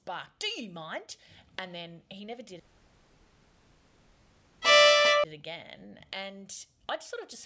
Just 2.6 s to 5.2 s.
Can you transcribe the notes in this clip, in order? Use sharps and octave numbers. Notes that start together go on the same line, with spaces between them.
D5 E5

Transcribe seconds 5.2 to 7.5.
it again, and I'd sort of just